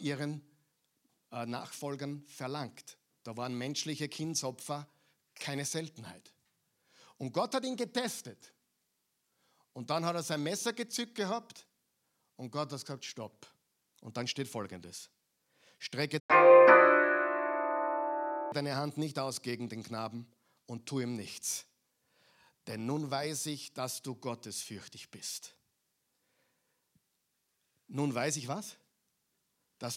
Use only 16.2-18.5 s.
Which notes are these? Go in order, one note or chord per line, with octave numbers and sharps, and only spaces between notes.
D#3 F4 G4 C5
D4 E4 F#4 D#5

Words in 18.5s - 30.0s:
deine Hand nicht aus gegen den Knaben und tu ihm nichts. Denn nun weiß ich, dass du gottesfürchtig bist. Nun weiß ich was? Dass